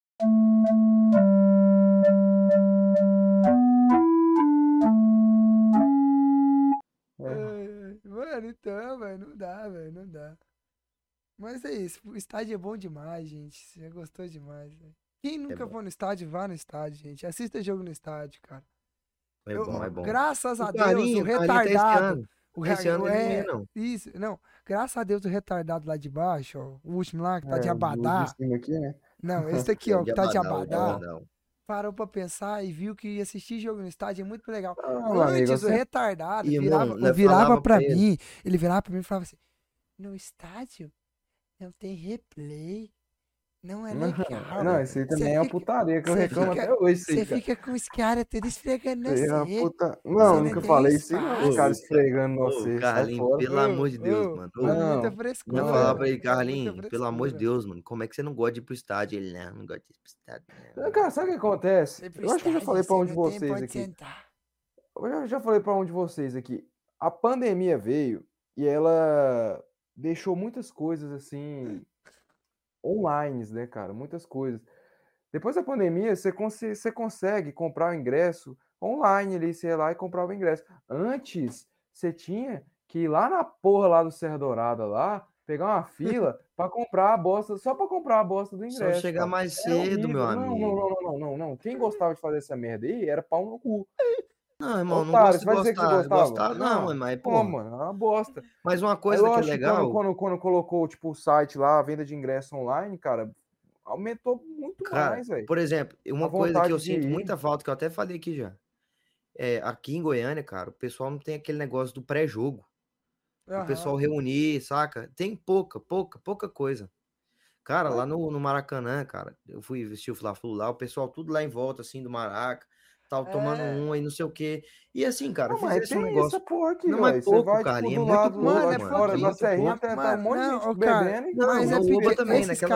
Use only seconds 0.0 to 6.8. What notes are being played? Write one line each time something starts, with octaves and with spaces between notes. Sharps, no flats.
A3
A3
G3
G3
G3
G3
B3
E4
D4
A3
C#4